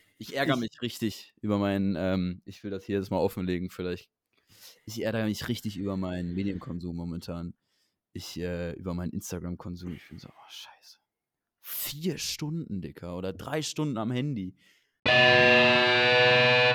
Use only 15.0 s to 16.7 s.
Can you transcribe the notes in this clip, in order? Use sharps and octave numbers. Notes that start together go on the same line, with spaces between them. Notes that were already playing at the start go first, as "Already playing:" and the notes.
B4 D#5